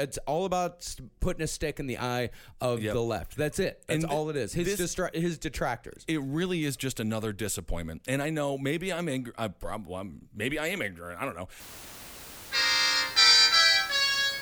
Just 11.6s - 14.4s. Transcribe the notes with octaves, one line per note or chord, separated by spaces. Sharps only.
D4 G#4 A#4 C5
D#4 A4 B4 G5
C#5 E5 G5
C#5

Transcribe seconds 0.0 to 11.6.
It's all about putting a stick in the eye of Yep. the left. That's it. That's And all it is. His this- distra- his detractors. it really is just another disappointment. And I know maybe I'm angry. I probably I'm, maybe I am ignorant. I don't know.